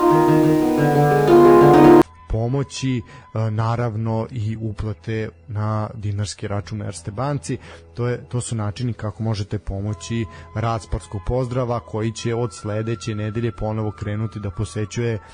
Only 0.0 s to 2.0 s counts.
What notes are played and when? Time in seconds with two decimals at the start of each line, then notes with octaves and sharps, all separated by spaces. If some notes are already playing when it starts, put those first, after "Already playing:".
Already playing: B3 D#4 F4
0.10 D#3
0.28 D#3
0.43 D#3
0.61 B3
0.78 D3
0.95 D3
1.10 G#3
1.27 B3 F4
1.45 G#3
1.61 D3
1.73 B3 D#4
1.84 F4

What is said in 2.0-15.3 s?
pomoći e, naravno i uplate na dinarski račun Erste banci. To, je, to su načini kako možete pomoći. Rad sportskog pozdrava koji će od sledeće nedelje ponovo krenuti da posećuje